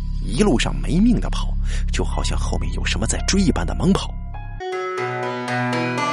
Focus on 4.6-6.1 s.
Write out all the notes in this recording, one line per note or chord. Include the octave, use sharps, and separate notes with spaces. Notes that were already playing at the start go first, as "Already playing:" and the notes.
Already playing: F#4
F#3
B2
B3
B2
E3
D4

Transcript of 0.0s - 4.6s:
一路上没命的跑，就好像后面有什么在追一般的猛跑，